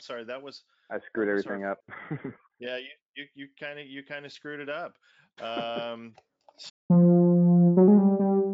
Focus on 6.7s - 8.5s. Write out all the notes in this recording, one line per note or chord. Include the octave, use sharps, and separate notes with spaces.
F3
F#3
G#3
G3
G3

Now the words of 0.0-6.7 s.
sorry, that was I screwed everything up. yeah, you you you kind of you kind of screwed it up. Um